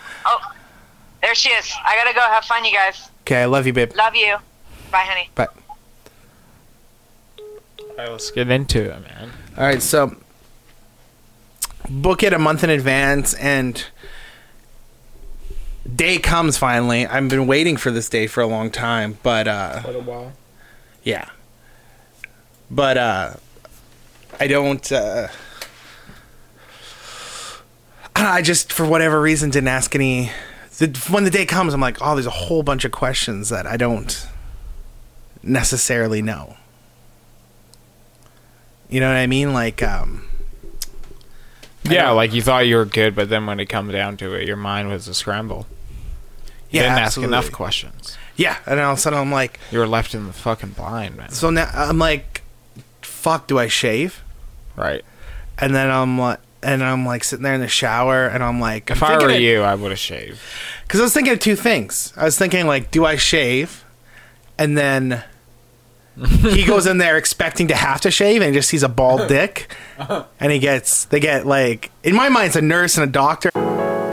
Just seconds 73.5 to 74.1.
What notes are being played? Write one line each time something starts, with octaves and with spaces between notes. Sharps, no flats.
A1 A2 F#3 A3 G#4 B4
C#5 E5